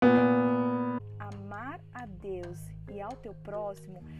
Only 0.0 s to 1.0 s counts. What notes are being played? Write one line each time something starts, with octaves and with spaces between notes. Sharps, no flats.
A#2 B3
A#2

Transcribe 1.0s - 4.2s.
amar a Deus e ao teu próximo,